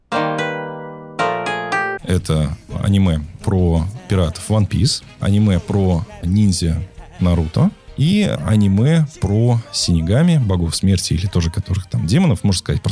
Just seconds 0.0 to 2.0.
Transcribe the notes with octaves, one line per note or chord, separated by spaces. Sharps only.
D#3 G3 A#3 C5
B4
A#2 F3 A3 A#4
G#4
G4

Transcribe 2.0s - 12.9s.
Это аниме про пиратов One Piece, аниме про ниндзя Наруто и аниме про синигами, богов смерти, или тоже которых там демонов, можно сказать, про